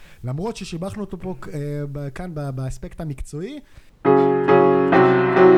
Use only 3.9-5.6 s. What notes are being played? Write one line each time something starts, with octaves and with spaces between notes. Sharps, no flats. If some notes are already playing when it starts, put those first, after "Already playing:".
C#3 F#3 C#4 G#4
C#3 F#3 C#4 G#4
C2 C3 F#3 C4 F#4
C3 F#3 C4 F#4